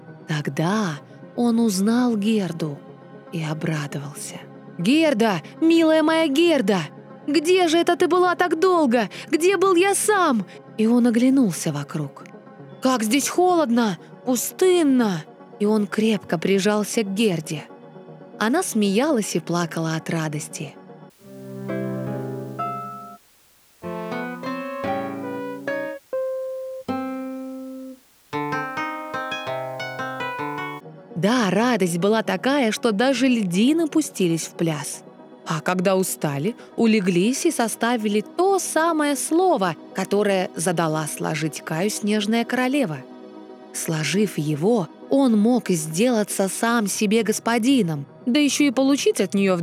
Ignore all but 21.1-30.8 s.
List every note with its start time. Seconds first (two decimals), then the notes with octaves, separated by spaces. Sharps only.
21.22 C3 G3
21.69 E4 C5
22.06 G#3
22.59 F5 E6
23.83 F3 A3
24.11 B3
24.43 C4 C5 C#5
24.84 A2 C#3 G3 C#4 G5
25.23 B4
25.67 D#4 C#5
26.13 C5
26.88 C4
28.33 D3
28.52 C4
28.77 D#4
29.14 C4
29.31 G#5
29.47 C3
29.80 F#5
29.99 C4
30.20 B4
30.39 D3
30.58 F#4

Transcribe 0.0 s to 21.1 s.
Тогда он узнал Герду и обрадовался. «Герда, милая моя Герда! Где же это ты была так долго? Где был я сам?» И он оглянулся вокруг. «Как здесь холодно! Пустынно!» И он крепко прижался к Герде. Она смеялась и плакала от радости–